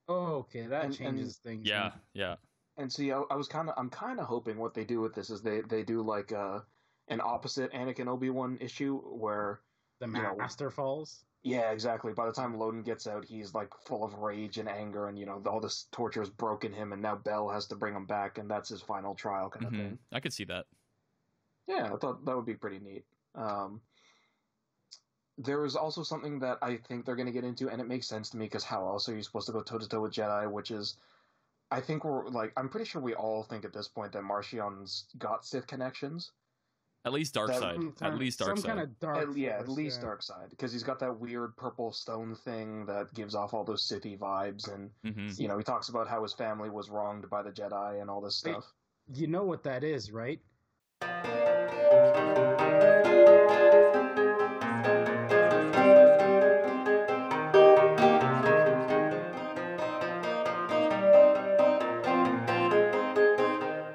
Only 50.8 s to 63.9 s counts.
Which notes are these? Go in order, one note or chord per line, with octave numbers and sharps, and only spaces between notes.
F3
A#3 D4
F3
A#3 D4
C3
D#3 G3
C3
D#3 G3
G#3
D4 F4 G#4
G#3
D4 F4 G#4
G#3
C4 G4
G#3
C4 G4
A#2
F3 G#3 C4
A#2
F3 G#3 C4
D#3
G3 C4 G4
D#3
G3 C4 G4
G#3
C4 G4
G#3
C4 G4
D#3
A#3 D#4 G4
D#3
A#3 D#4 G4
C3
D#3 G#3
C3
D#3 G#3
F3
C4 D#4
F3
C4 D#4
F3
A#3 D#4
F3
A#3 D#4
G3
C4 D#4
G3
C4 D#4
A#2
F3 C4 F4
A#2
F3 C4 F4
G#3
C4 D#4
G#3
C4 D#4
D#3